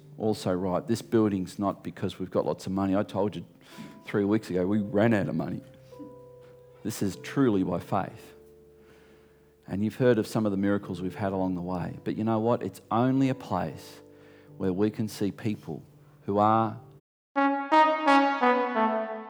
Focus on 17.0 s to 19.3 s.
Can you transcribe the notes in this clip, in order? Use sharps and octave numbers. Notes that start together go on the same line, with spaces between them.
C#4
D#4
C#4
B3
A3